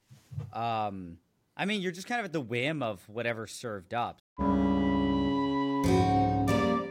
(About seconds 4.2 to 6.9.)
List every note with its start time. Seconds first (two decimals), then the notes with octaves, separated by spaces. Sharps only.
4.39 C#2 G2 C#3 G3 B5
5.84 C2 G#2 F3 D#4 F#4
6.48 F3 G3 A#3 D5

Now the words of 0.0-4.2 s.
Um, I mean, you're just kind of at the whim of whatever's served up.